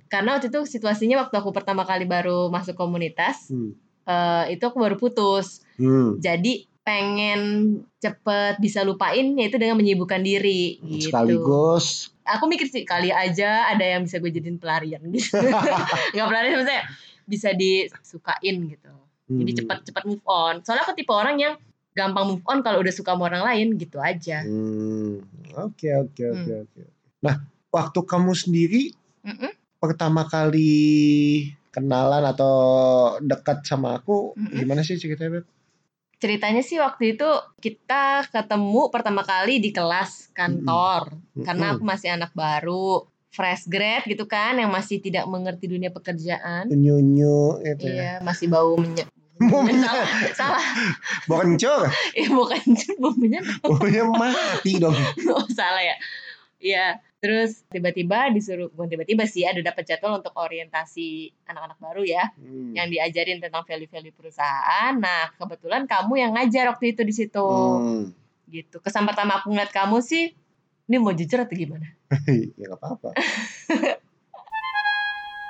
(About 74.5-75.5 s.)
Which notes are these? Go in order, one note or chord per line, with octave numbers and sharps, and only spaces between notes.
A5
C6
G#5
G#5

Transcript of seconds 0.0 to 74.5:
Karena waktu itu situasinya waktu aku pertama kali baru masuk komunitas. Hmm. Eh, itu aku baru putus. Hmm. Jadi pengen cepet bisa lupain yaitu dengan menyibukkan diri gitu. Sekaligus Aku mikir sih kali aja ada yang bisa gue jadiin pelarian gitu. Nggak pelarian maksudnya bisa disukain gitu. Jadi hmm. cepat-cepat move on. Soalnya aku tipe orang yang gampang move on kalau udah suka sama orang lain gitu aja. Hmm. Oke oke Hmm. oke oke. Nah, waktu kamu sendiri Mm-mm. pertama kali kenalan atau dekat sama aku Mm-mm. gimana sih ceritanya Beb? Ceritanya sih waktu itu kita ketemu pertama kali di kelas kantor. Karena aku masih anak baru, fresh grad gitu kan, yang masih tidak mengerti dunia pekerjaan. nyunyu itu ya. Iya, masih bau minyak. Mau salah, salah. Mau kencur, Eh bukan bau minyak. maunya mati dong. Oh, salah ya. Iya, terus tiba-tiba disuruh, bukan tiba-tiba sih ada dapat jadwal untuk orientasi anak-anak baru ya, Hmm. yang diajarin tentang value-value perusahaan. Nah, kebetulan kamu yang ngajar waktu itu di situ. Hmm. Gitu. Kesan pertama aku ngeliat kamu sih, ini mau jujur atau gimana? ya nggak apa-apa.